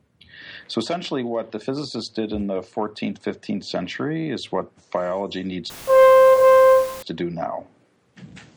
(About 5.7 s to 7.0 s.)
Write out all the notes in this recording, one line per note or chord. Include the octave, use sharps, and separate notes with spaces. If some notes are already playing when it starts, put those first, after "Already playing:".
C5
C5